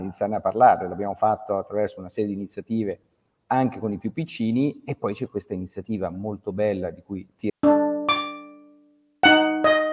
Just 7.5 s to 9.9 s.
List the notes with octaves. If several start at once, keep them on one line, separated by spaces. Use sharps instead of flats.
D4
D6
D#4 F#5
D#5